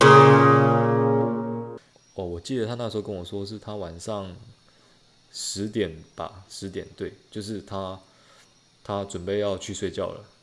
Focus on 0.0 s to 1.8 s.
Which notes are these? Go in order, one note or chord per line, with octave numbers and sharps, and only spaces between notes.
A#2 C#3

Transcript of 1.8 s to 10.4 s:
哦，我记得他那时候跟我说，是他晚上十点吧，十点对，就是他他准备要去睡觉了，